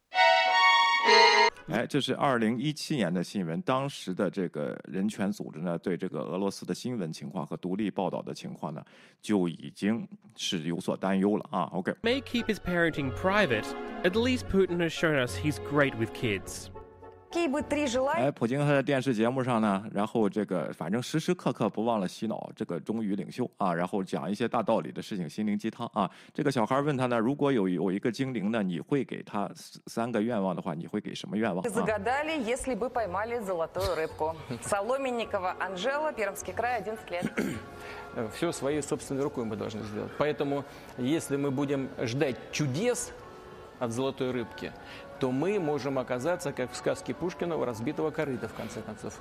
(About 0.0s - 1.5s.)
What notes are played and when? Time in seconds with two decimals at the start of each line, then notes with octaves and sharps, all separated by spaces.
0.15 E5 F#5 A#5
0.49 A#5 C#6
1.06 A3 G#4 A#4 A#5 B5 C7